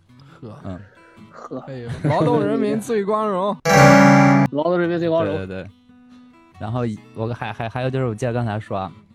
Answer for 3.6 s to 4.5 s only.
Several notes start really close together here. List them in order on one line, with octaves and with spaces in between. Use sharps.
E3 G3 C#3 D4